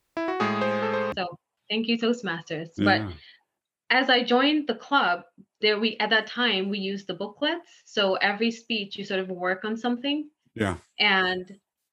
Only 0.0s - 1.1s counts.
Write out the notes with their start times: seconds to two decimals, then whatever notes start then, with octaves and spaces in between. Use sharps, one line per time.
0.17 E4
0.28 F#4
0.40 A2 G#3 G#4
0.61 C5
0.82 A4
0.93 C5